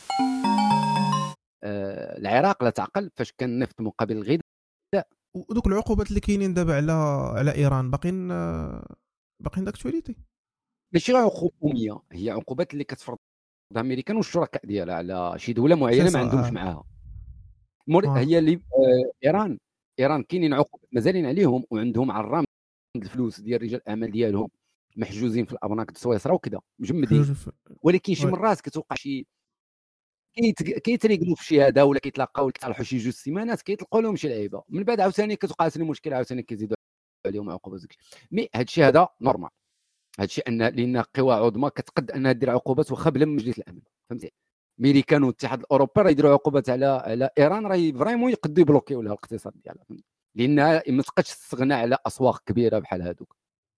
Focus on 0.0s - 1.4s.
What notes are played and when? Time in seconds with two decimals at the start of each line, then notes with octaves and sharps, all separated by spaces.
0.10 G5
0.19 C4
0.44 G#3 A#5
0.58 G#5
0.70 D3 A#5
0.83 A#5
0.96 G3 A#5
1.12 C6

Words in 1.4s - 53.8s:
آه العراق لا تعقل فاش كان النفط مقابل الغذاء ودوك العقوبات اللي كاينين دابا على على إيران باقيين باقيين d'actualité ماشي غير حكوميه هي عقوبات اللي كتفرضها امريكان والشركاء ديالها على شي دولة معينة ما عندهمش آه. معاها مور... آه. هي اللي آه إيران إيران كاينين عقوبات مازالين عليهم وعندهم عرام الفلوس ديال رجال الأعمال ديالهم محجوزين في الأبناك د سويسرا وكذا مجمدين ولكن شي. مرات كتوقع شي كيت- كيتريقلوا في شي هذا ولا كيتلاقاو ولا كيتصالحوا شي جوج سيمانات كيطلقوا لهم شي لعيبة. من بعد عاوتاني كتوقع عاوتاني مشكله عاوتاني كيزيدوا عليهم عقوبات داكشي mais هادشي هذا normal. هادشي ان لأن قوى عظمى كتقد أنها دير عقوبات واخا بلا مجلس الأمن. فهمتي؟ امريكان والاتحاد الأوروبي راه يديروا عقوبات على على إيران راه vraiment يقدروا يbloquيو لها الاقتصاد ديالها؟ لأنها ما تبقاش تستغنى على أسواق كبيرة بحال هذوك